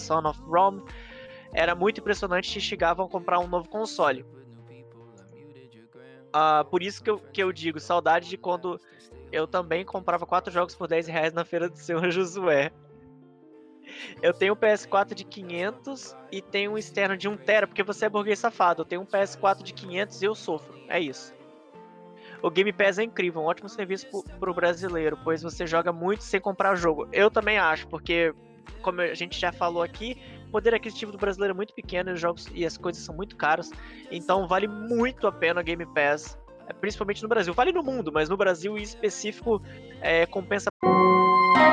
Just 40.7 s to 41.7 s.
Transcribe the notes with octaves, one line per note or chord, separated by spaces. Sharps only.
F#3 F#4 C6
C4 D#4 D#5 F5 A#5 E6